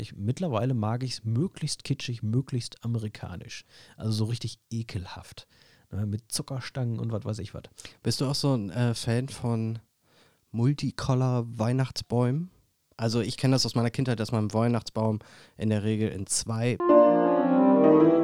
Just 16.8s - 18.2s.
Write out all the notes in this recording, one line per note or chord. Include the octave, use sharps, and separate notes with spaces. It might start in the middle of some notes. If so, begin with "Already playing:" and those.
Already playing: F4
A#3 D4
F3
C#4
C4
G3
D#3
A3 D#4
E3 E4